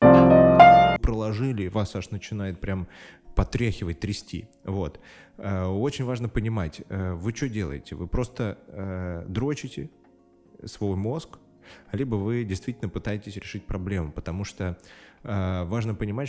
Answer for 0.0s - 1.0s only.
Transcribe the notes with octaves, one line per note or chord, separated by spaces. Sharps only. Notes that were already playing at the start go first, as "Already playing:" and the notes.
C2 C3 F3 C4 D5
D#5
F5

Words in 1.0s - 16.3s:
проложили, и вас аж начинает прям потряхивать, трясти. Вот. Э, очень важно понимать, э, вы что делаете? Вы просто э, дрочите свой мозг, либо вы действительно пытаетесь решить проблему, потому что э, важно понимать,